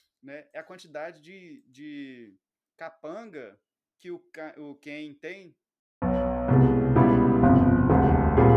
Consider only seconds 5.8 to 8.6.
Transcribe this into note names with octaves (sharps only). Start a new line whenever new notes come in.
B1 B2 F#3
C2 B2 G#3
C#2 B2 G3 B3 E4
G1 F2 C3 F3
E1 D2 C3
A#2 G3 C4 F4 G#4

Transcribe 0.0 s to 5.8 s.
né, é a quantidade de, de capanga que o, o Ken tem